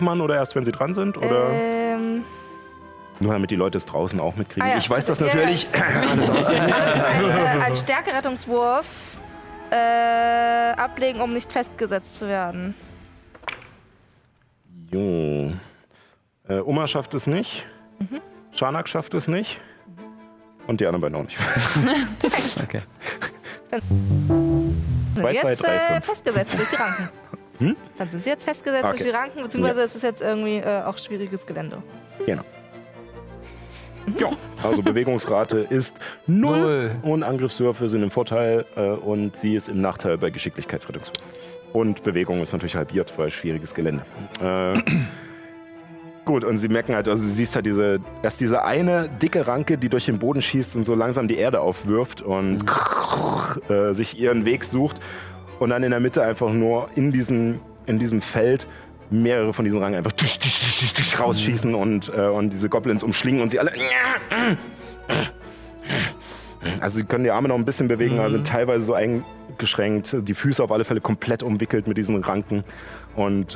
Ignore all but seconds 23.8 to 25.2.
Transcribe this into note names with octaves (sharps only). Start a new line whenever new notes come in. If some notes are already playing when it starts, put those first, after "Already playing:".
Already playing: F#2
G2
D3
C#2 E4
C#2
E2
B2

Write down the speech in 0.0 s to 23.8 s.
machen oder erst, wenn sie dran sind? Oder Ähm, nur damit die Leute es draußen auch mitkriegen? Ah ja, ich weiß das ja, ja. natürlich alles auswendig. ein, äh, ein Stärkerettungswurf äh, ablegen, um nicht festgesetzt zu werden. Jo. Äh, Oma schafft es nicht. Mhm. Schanak schafft es nicht. Und die anderen beiden auch nicht. Okay. Dann